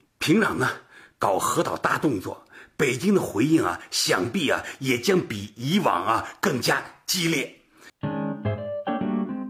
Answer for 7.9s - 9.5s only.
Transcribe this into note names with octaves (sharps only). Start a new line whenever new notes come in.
D#3 G#3 C#4 D4
G#2 G#4 C5 E5
D5
A#3 D4 A4 C#5 G5
G3 A3 A#3 D4 F#4
G#3 C4